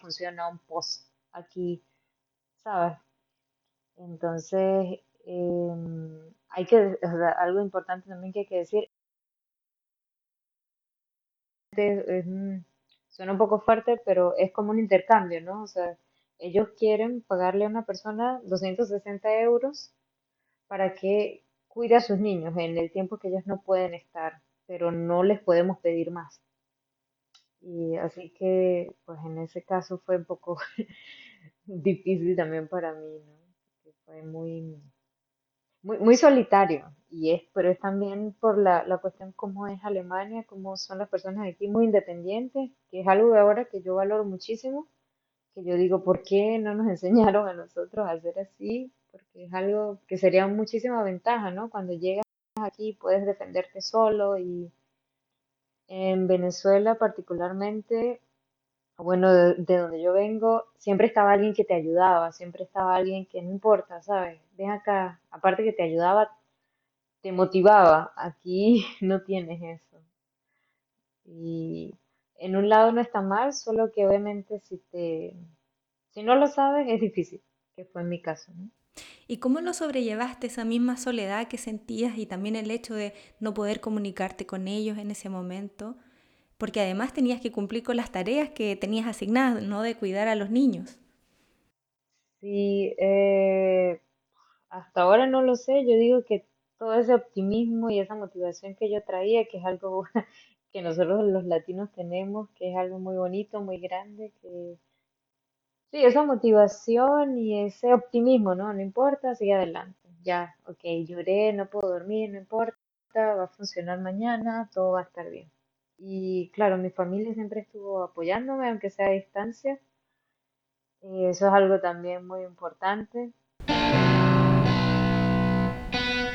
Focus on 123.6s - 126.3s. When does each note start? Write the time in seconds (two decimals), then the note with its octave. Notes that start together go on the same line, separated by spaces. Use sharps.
123.69 A#3 D4
123.92 C3 F#3
124.61 B1 B3
125.94 B3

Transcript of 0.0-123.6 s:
funciona un post aquí, ¿sabes? Entonces, em, hay que, algo importante también que hay que decir, suena un poco fuerte, pero es como un intercambio, ¿no? O sea, ellos quieren pagarle a una persona 260 euros para que cuide a sus niños en el tiempo que ellos no pueden estar, pero no les podemos pedir más. Y así que, pues en ese caso fue un poco difícil también para mí, ¿no? Fue muy, muy, muy solitario. Y es, pero es también por la, la cuestión cómo es Alemania, cómo son las personas aquí muy independientes, que es algo de ahora que yo valoro muchísimo, que yo digo, ¿por qué no nos enseñaron a nosotros a hacer así? Porque es algo que sería muchísima ventaja, ¿no? Cuando llegas aquí puedes defenderte solo y en Venezuela particularmente, bueno, de, de donde yo vengo, siempre estaba alguien que te ayudaba, siempre estaba alguien que no importa, ¿sabes? Ven acá, aparte que te ayudaba, te motivaba. Aquí no tienes eso. Y en un lado no está mal, solo que obviamente si te, si no lo sabes es difícil, que fue en mi caso, ¿no? ¿Y cómo lo sobrellevaste esa misma soledad que sentías y también el hecho de no poder comunicarte con ellos en ese momento? Porque además tenías que cumplir con las tareas que tenías asignadas, no de cuidar a los niños. Sí, eh, hasta ahora no lo sé, yo digo que todo ese optimismo y esa motivación que yo traía, que es algo que nosotros los latinos tenemos, que es algo muy bonito, muy grande, que sí, esa motivación y ese optimismo, ¿no? No importa, sigue adelante. Ya, ok, lloré, no puedo dormir, no importa, va a funcionar mañana, todo va a estar bien. Y claro, mi familia siempre estuvo apoyándome, aunque sea a distancia. Eh, eso es algo también muy importante.